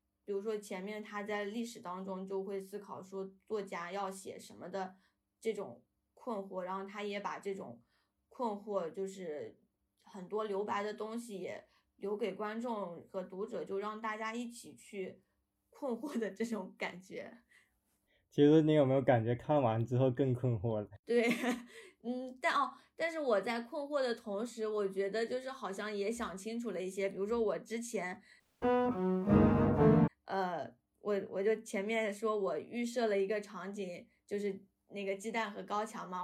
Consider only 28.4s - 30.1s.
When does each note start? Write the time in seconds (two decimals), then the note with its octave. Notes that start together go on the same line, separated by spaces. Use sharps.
28.63 B3
28.95 F#3
29.28 G1 C#2 D#3 G#3 A#3
29.75 E2 D3 A3 A#3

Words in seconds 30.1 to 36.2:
呃。我我就前面说，我预设了一个场景，就是那个鸡蛋和高墙嘛。